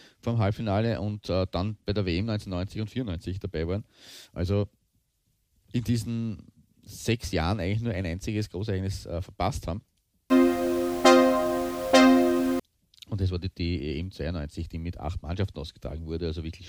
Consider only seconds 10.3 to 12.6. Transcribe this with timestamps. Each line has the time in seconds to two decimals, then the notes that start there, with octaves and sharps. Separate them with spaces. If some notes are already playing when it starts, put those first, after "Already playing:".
Already playing: C4 F4 C5 D#5
11.04 C4 F4 C5 D#5
11.93 C4 F4 C5 D#5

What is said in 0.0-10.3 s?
vom Halbfinale und äh, dann bei der WM 1990 und 94 dabei waren. Also in diesen sechs Jahren eigentlich nur ein einziges Großereignis äh, verpasst haben.